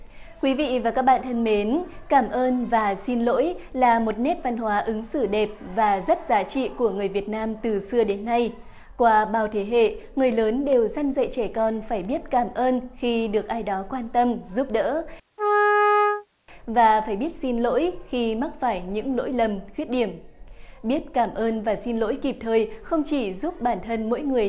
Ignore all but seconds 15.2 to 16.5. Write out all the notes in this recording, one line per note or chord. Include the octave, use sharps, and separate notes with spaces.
G#4